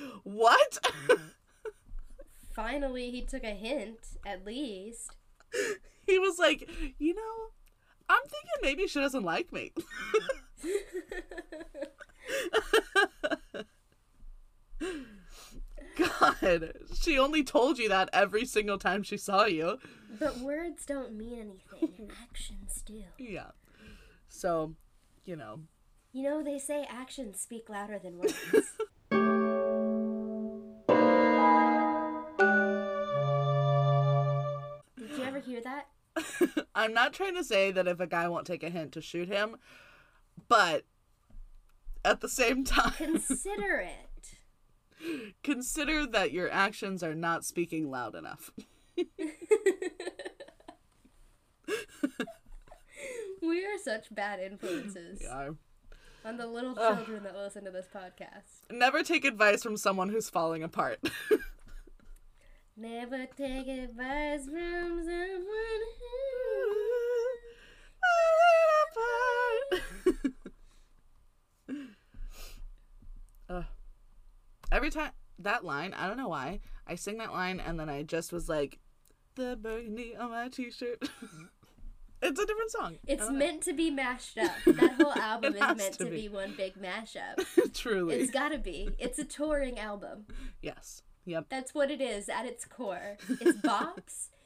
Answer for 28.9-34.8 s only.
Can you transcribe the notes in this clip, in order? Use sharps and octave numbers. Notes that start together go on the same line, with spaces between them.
A3 G4 C#5
A#3 D#4 B4 C5 D5
G#5 B5
G#3 G4 D5 G5 F#6
C#3